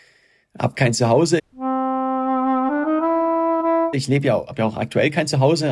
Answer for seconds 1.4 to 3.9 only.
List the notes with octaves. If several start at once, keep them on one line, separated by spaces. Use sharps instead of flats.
C4
D4
D#4
E4
E4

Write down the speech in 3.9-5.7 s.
Ich lebe ja, hab ja auch aktuell kein Zuhause.